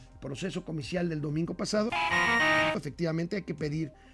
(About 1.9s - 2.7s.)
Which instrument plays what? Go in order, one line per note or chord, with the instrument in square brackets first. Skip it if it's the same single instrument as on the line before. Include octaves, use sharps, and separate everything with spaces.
[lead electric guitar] E4 F4 [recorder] G#5
[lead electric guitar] E2 B3 [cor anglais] F3 [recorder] A#6
[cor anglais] A#3
[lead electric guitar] D#3 E3 [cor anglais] D#4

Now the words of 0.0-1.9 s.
proceso comicial del domingo pasado.